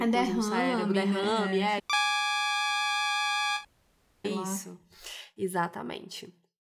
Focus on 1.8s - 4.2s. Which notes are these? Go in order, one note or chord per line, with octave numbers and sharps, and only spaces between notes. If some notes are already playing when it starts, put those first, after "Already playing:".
G#5 D6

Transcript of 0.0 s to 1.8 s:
É derrame, cérebro, derrame, né?